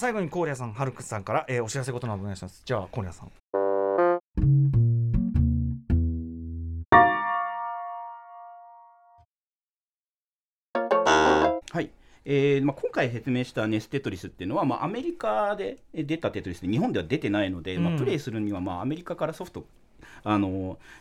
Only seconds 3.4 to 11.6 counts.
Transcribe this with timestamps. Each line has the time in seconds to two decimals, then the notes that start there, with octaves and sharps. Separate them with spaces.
3.54 G2
3.98 F3
4.37 C#3 D#4
4.73 A#2
5.14 F#3 A#3
5.34 D#2 C3
5.90 E2
6.92 F5 A#5 C#6 D6 A6 A#6
10.75 A#3 F4 C#5
10.91 F3 A3 C#5
11.06 D#2 E4
11.26 C4 D#4 F#4
11.42 E4 C5 F5